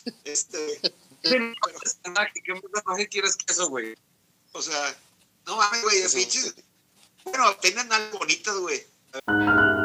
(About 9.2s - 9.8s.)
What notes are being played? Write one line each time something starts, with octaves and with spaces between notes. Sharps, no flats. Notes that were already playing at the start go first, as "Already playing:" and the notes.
G#2 F#6
F6
F#6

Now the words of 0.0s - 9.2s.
Este, ¿Qué más quieres que eso, güey? O sea, no mames, güey, de pinches. Bueno, tienen algo bonitas, güey. La